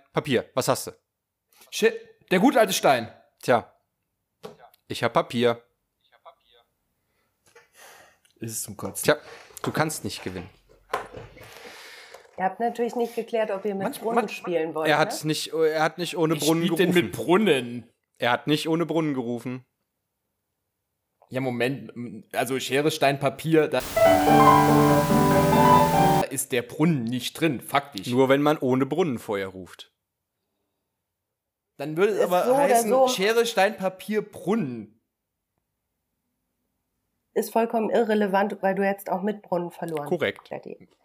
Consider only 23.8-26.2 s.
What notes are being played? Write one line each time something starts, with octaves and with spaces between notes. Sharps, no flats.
E5
G2 F#5
D3 A3 G5
C6
G2 B5
D3 A3
E2
D3 G3 B3
E2
D3 G3 B3 A5
B5
E2 A5
D3 F#3 G5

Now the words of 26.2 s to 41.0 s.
ist der Brunnen nicht drin, faktisch. Nur wenn man ohne Brunnen vorher ruft. Dann würde es Ist aber so heißen so. Schere, Stein, Papier, Brunnen. Ist vollkommen irrelevant, weil du jetzt auch mit Brunnen verloren. Korrekt. Kletti.